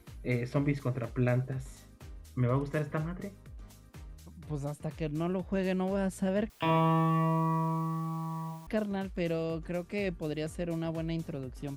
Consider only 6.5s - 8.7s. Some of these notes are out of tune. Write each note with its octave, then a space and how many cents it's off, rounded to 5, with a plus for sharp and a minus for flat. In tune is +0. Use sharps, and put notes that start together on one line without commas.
E3 -30